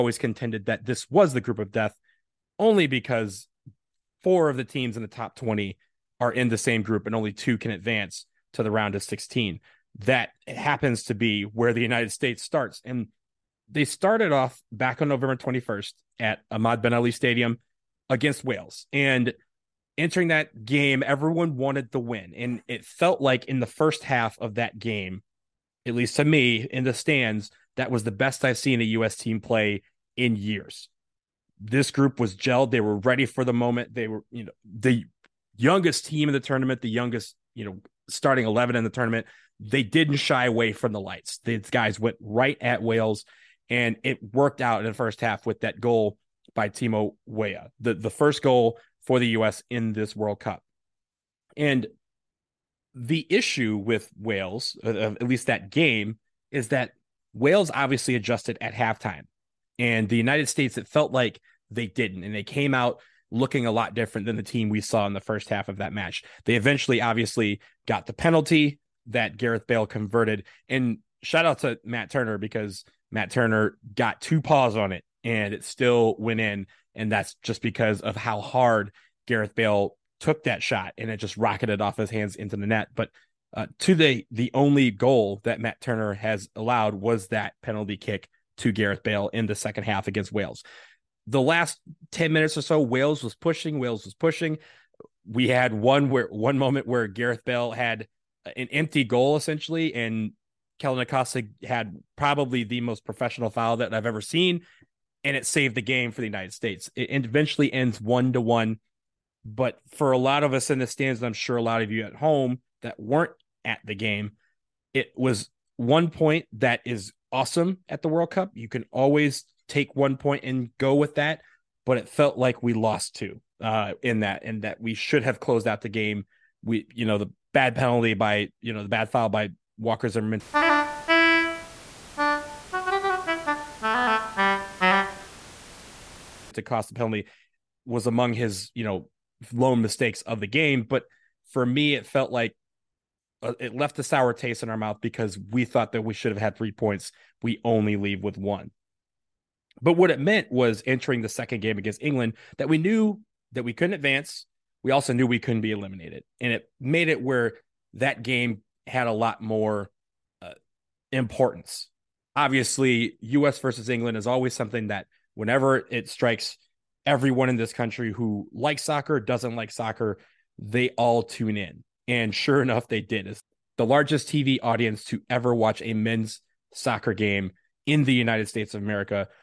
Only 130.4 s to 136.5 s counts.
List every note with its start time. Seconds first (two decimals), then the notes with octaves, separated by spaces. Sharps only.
130.54 D4
130.62 E4
130.69 D4
131.09 E4
132.19 D4
132.73 F#4
132.87 F#4
132.91 G4
133.04 G4
133.10 F#4
133.28 E4
133.47 D4
133.83 A3
133.95 B3
134.08 A3
134.38 G3
134.82 F#3
134.92 G3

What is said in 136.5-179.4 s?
to cost the penalty was among his you know lone mistakes of the game. But for me, it felt like uh, it left a sour taste in our mouth because we thought that we should have had three points. We only leave with one. But what it meant was entering the second game against England that we knew that we couldn't advance. We also knew we couldn't be eliminated. And it made it where that game had a lot more uh, importance obviously US versus England is always something that whenever it strikes everyone in this country who likes soccer, doesn't like soccer, they all tune in. And sure enough, they did. It's the largest TV audience to ever watch a men's soccer game in the United States of America